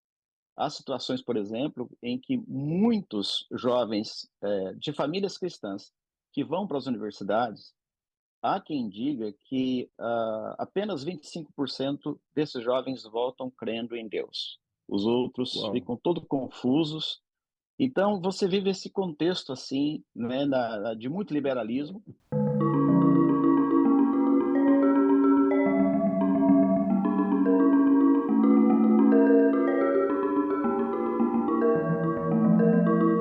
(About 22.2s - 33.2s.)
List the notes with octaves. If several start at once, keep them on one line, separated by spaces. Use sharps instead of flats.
D3
D3
E4
C#4
F3
E4
E4
C#4
E4
C#4
E4
A#3
C#4
F4
F4
C#4
C#5
C#4
G4
C#4
C#4
G4
C#4
D5
G3
G3
G3
G3
C#4
G3
G3
G3
G3
A#3
D4
D4
C#4
A#4
E4
C#4
C#4
E4
C#4
A3
F4
A3
A3
F4
C#4
A#4
A#4
A#4
F4
C#5
G4
G4
D4
D4
D4
G4
A#3
D4
F4
D4
A#3
A#3
E4
A#4
E3
E3
E4
E3
A3
F3
A#4
F3
E4
E4